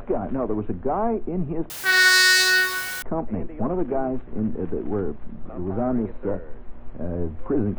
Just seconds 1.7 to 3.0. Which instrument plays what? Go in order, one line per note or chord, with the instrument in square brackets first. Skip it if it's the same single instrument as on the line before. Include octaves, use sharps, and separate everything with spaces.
[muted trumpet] F#4